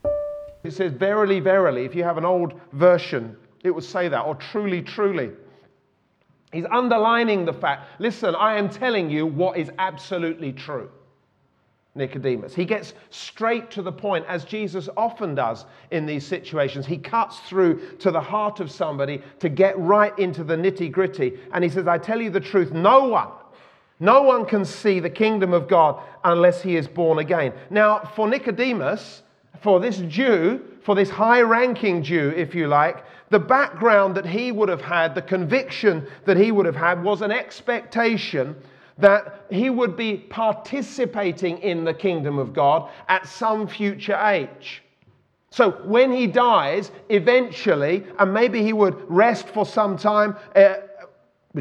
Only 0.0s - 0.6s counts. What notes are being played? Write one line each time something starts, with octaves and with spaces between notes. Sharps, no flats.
D5